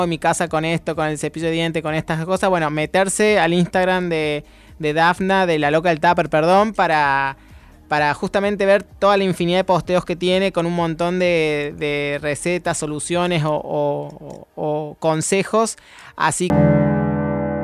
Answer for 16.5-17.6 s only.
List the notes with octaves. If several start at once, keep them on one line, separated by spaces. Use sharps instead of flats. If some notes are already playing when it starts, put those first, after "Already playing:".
Already playing: E2 D3 G#3 D4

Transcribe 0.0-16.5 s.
en mi casa con esto, con el cepillo de diente, con estas cosas? Bueno, meterse al Instagram de, de Dafna, de la Local Tapper, perdón, para para justamente ver toda la infinidad de posteos que tiene con un montón de, recetas, soluciones o, consejos. Así